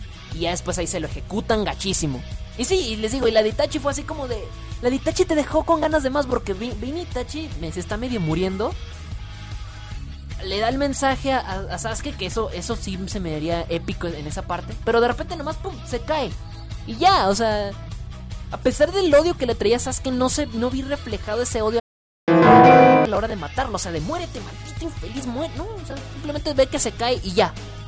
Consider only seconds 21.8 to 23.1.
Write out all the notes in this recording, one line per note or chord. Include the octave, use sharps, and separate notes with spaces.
E3 F3
A2 D#3 E3 B3 F4
C4 B4 D7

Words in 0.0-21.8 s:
Y ya después ahí se lo ejecutan gachísimo. Y sí, y les digo, y la de Itachi fue así como de. La de Itachi te dejó con ganas de más porque Vini Itachi me, se está medio muriendo. Le da el mensaje a, a, Sasuke, que eso, eso sí se me daría épico en esa parte. Pero de repente nomás, pum, se cae. Y ya, o sea, a pesar del odio que le traía Sasuke, no, se, no vi reflejado ese odio